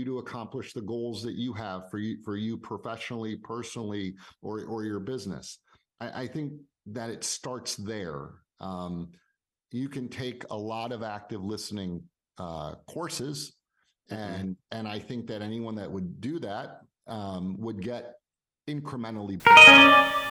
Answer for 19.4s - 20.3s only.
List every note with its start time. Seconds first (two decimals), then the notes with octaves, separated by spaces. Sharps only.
19.47 A#4
19.57 D#5
19.67 C#4
19.78 D5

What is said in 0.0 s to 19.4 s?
to accomplish the goals that you have for you for you professionally, personally, or or your business? I, I think that it starts there. Um, you can take a lot of active listening uh, courses Mm-hmm. and and I think that anyone that would do that um, would get incrementally